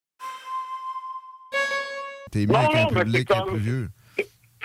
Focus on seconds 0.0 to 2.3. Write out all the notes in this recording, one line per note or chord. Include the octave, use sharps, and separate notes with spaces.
C6
C#5 C#6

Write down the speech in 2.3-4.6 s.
mieux Non, avec un non, mais public un plus vieux.